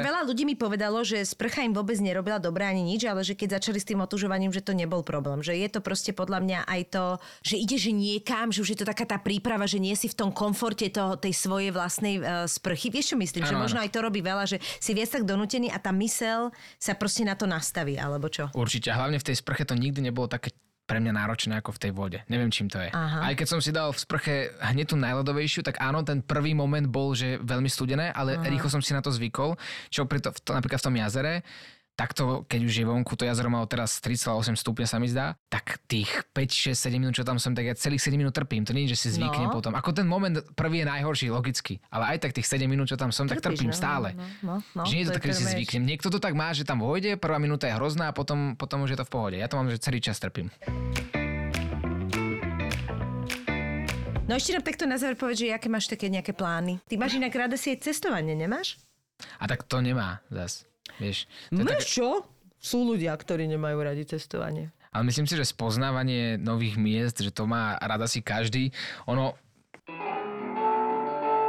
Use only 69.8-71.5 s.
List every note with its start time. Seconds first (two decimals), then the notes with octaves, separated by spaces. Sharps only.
69.88 E3
70.00 G#4
70.05 F2 G4
70.12 G#4
70.22 C#2
70.39 B2
70.56 F#3 A4
70.73 B2
70.90 D3
71.07 G3
71.22 D3 A4